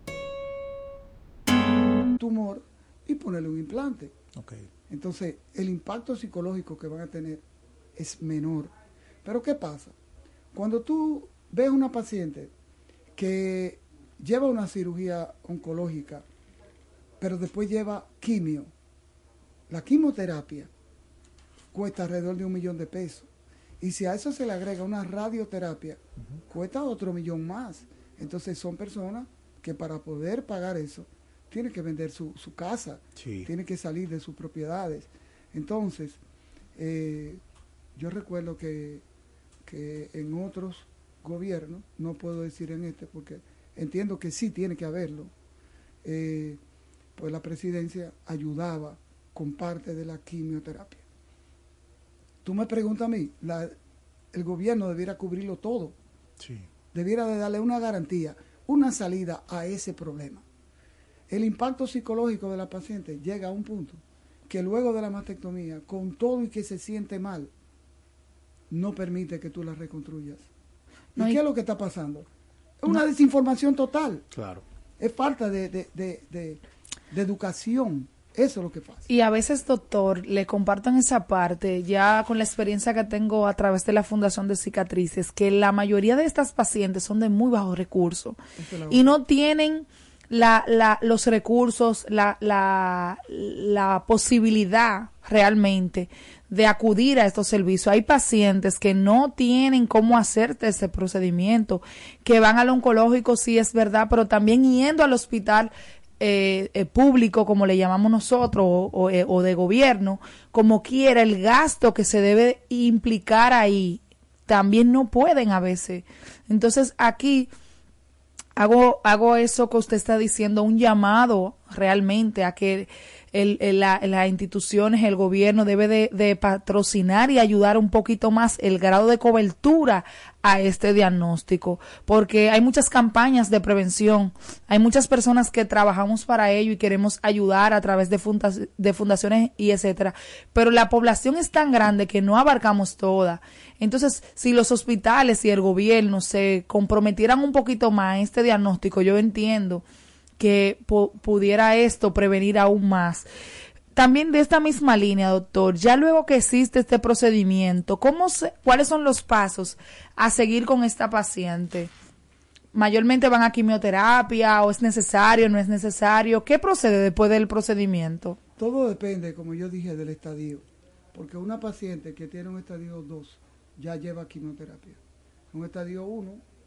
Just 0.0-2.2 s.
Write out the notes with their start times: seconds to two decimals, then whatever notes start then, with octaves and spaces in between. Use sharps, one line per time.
0.07 C#5
1.47 G2 G#3 B3 A4 C#5 G5